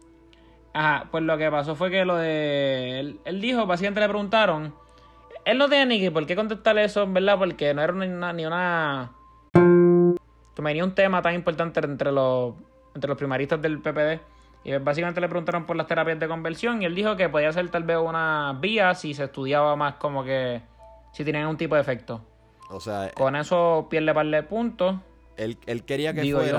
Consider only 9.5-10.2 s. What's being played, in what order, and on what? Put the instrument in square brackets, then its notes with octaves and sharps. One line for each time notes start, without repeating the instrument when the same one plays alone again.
[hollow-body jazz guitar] F3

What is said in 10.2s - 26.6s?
venía un tema tan importante entre los, entre los primaristas del PPD. Y básicamente le preguntaron por las terapias de conversión y él dijo que podía ser tal vez una vía si se estudiaba más como que si tenían un tipo de efecto. O sea, Con eso pierde par de puntos. él, él quería que Digo fuera.